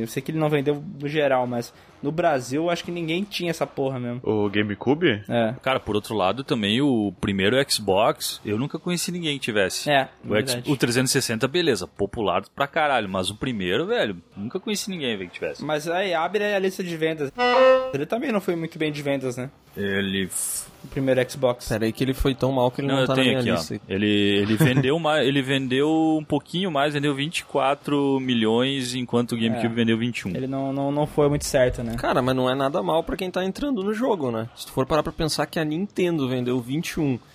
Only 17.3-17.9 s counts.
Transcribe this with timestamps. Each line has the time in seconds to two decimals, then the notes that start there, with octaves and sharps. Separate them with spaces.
17.38 B3
17.55 C4